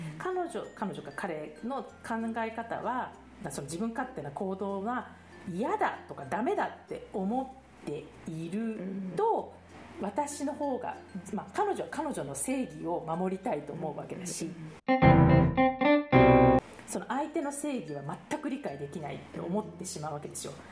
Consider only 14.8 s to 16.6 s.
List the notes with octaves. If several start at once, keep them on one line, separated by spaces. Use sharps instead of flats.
C4
F#1 E2 C3 E3 G3 C4
C4
C4
C4
D4
C2 B2 G3 C4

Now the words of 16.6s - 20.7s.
その相手の正義は全く理解できないって思ってしまうわけですよ。